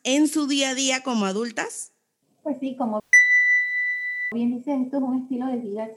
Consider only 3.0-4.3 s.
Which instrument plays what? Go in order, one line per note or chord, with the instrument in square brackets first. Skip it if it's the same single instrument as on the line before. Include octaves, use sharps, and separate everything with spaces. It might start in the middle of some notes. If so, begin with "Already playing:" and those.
[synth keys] B6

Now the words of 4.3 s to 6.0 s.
bien dices, esto es un estilo de vida